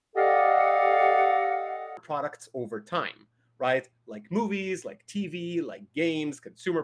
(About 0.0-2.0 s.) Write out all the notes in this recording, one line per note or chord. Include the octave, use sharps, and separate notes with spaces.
G4 A4 D5 D#5 F5 F#5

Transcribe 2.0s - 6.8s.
products over time, right? Like movies, like TV, like games, consumer